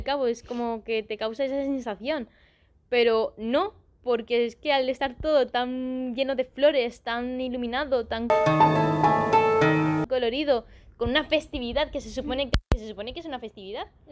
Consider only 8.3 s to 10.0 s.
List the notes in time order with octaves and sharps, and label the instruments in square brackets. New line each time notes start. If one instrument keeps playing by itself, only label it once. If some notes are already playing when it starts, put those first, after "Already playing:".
Already playing: [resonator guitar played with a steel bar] A4 [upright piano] D#5
[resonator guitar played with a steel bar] D#3
[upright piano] A5
[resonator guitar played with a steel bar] E4
[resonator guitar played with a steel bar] A3 [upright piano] G#5
[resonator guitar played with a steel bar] A4
D#3